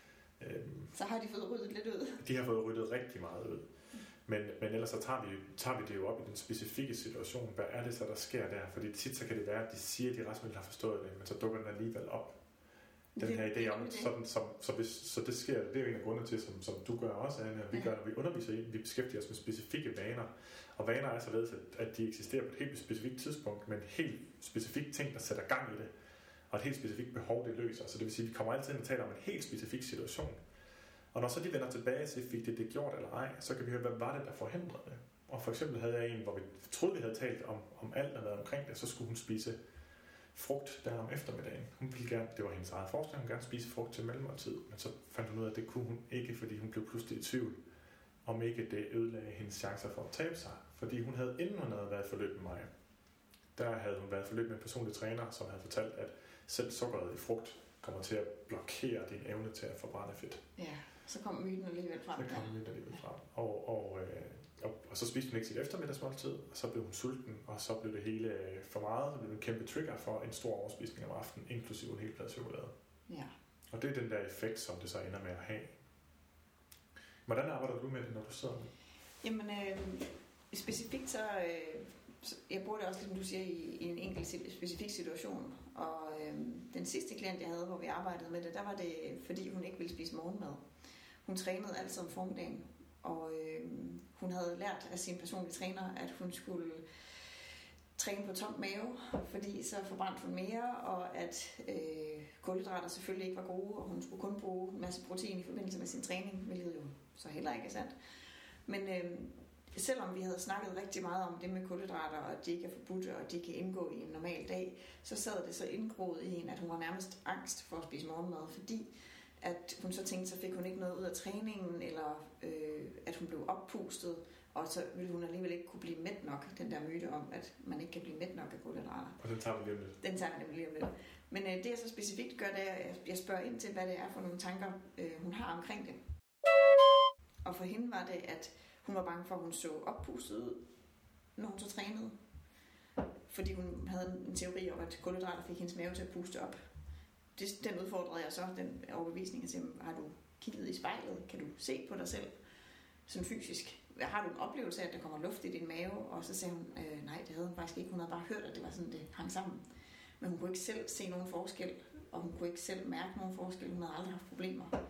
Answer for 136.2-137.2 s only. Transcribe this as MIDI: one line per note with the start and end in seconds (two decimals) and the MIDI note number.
136.45 137.00 73
136.45 136.73 76
136.77 137.07 84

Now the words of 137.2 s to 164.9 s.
Og for hende var det, at hun var bange for, at hun så oppustet ud, når hun så trænede. Fordi hun havde en teori om, at kulhydrater fik hendes mave til at puste op. Det, den udfordrede jeg så, den overbevisning, at sige, har du kigget i spejlet? Kan du se på dig selv? Sådan fysisk. Har du en oplevelse af, at der kommer luft i din mave? Og så sagde hun, øh, nej, det havde hun faktisk ikke. Hun havde bare hørt, at det var sådan, det hang sammen. Men hun kunne ikke selv se nogen forskel, og hun kunne ikke selv mærke nogen forskel. Hun havde aldrig haft problemer